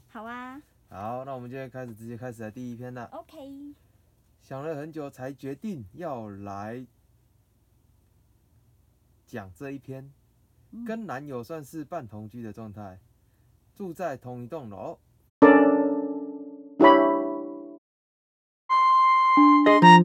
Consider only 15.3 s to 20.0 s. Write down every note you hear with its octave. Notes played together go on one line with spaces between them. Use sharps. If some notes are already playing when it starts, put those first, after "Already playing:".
C#4 D4 A4 A#4 D5 A5
D4 E4 G4 C#5 B5
C6
D4
G#4 D#5 C6
F3 A#5